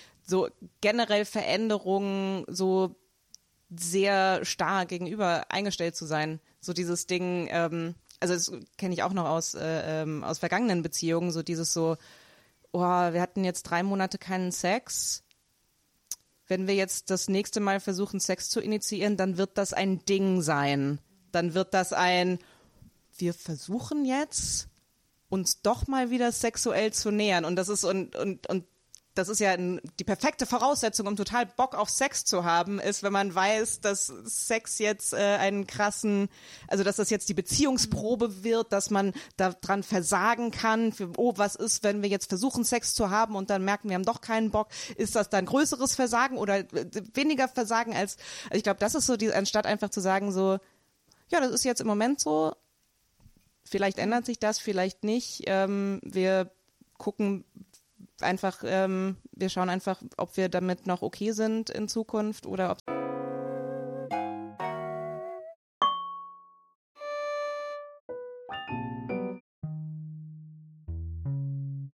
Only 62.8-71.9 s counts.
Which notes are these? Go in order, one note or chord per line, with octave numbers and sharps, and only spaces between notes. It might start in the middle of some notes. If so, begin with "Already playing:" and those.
C#3 B3 E4 C5
G#2 E4 C5 F5 F#5 G#5
D#2 G3 F#4 A#4 C#5 E5 F#5 A#5
C#6
D5
B4
G5 D#6 A6 F7
A#1 C3 A5 D#7
F#3 G3 B3 D7
D#3
E2
C#3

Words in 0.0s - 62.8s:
so generell Veränderungen, so sehr starr gegenüber eingestellt zu sein. So dieses Ding, ähm, also das kenne ich auch noch aus, äh, ähm, aus vergangenen Beziehungen, so dieses so, oh, wir hatten jetzt drei Monate keinen Sex. Wenn wir jetzt das nächste Mal versuchen, Sex zu initiieren, dann wird das ein Ding sein. Dann wird das ein, wir versuchen jetzt, uns doch mal wieder sexuell zu nähern. Und das ist, und, und, und das ist ja ein, die perfekte Voraussetzung, um total Bock auf Sex zu haben, ist, wenn man weiß, dass Sex jetzt äh, einen krassen, also dass das jetzt die Beziehungsprobe wird, dass man daran versagen kann, für, oh, was ist, wenn wir jetzt versuchen, Sex zu haben und dann merken, wir haben doch keinen Bock, ist das dann größeres Versagen oder äh, weniger Versagen als, ich glaube, das ist so, die, anstatt einfach zu sagen, so, ja, das ist jetzt im Moment so, vielleicht ändert sich das, vielleicht nicht, ähm, wir gucken, einfach, ähm, wir schauen einfach, ob wir damit noch okay sind in Zukunft oder ob